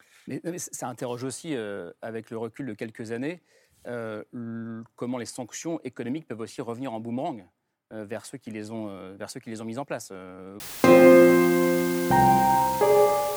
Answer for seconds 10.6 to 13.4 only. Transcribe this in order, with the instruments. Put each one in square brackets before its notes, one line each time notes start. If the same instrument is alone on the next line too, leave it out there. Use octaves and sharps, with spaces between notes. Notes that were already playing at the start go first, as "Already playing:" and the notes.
[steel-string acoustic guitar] F3 [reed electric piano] C4 [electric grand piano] C5
[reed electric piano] C2 G5 A#5
G#4 D5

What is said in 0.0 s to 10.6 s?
Mais, mais ça interroge aussi, euh, avec le recul de quelques années, euh, comment les sanctions économiques peuvent aussi revenir en boomerang vers, ceux qui les ont, euh, vers ceux qui les ont mises en place, euh,